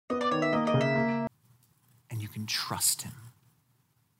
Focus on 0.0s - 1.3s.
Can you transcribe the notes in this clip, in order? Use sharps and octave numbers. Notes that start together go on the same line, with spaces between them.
B3 D#5
D5
D#3 C#5
E5
A#3 D#5
D#5
C#3
E5
A#3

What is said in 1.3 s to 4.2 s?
and you can trust him.